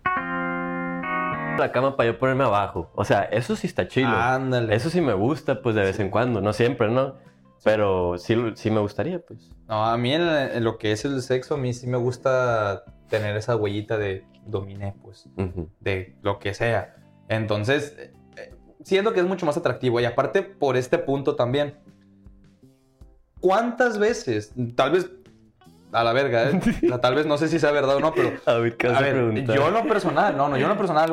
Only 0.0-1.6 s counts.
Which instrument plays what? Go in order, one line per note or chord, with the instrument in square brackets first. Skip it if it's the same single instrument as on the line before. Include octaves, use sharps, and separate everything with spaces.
[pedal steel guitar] F#4
F3 C4 F4
D#4 F#4
D#3 A#3 C#4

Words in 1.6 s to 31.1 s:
la cama para yo ponerme abajo. O sea, eso sí está chido. Ándale. Eso sí me gusta, pues, de vez en cuando. No siempre, ¿no? Pero sí, sí me gustaría, pues. No, a mí en, en lo que es el sexo, a mí sí me gusta tener esa huellita de dominé, pues, Ujú. de lo que sea. Entonces, eh, eh, siento que es mucho más atractivo. Y aparte, por este punto también. ¿Cuántas veces, tal vez, a la verga, ¿eh? O sea, tal vez no sé si sea verdad o no, pero A ver, ¿qué A ver, yo en lo personal, no, no, yo en lo personal,